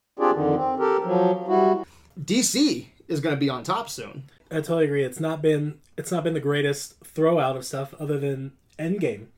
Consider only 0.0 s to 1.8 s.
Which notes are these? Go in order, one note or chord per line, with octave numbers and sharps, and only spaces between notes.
C4 D4 F4 G4 G#4 D5
F2 D3 D#3
C4
G4 A4 A#4
F3 F#3
G3 E4 F#4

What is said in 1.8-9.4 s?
DC is going to be on top soon. I totally agree. It's not been it's not been the greatest throwout of stuff other than Endgame.